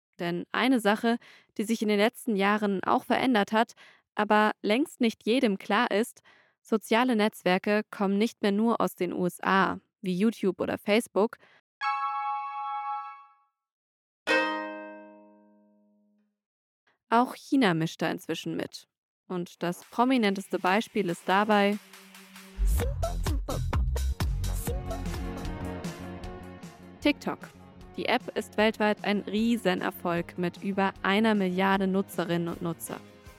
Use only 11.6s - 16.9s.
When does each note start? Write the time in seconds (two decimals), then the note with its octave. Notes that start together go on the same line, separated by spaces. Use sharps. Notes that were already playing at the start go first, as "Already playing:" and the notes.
11.81 G#5 C#6 E6
14.27 G#3 D#4 C5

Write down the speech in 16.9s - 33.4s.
auch China mischt da inzwischen mit. Und das prominenteste Beispiel ist dabei TikTok. Die App ist weltweit ein Riesenerfolg mit über einer Milliarde Nutzerinnen und Nutzer.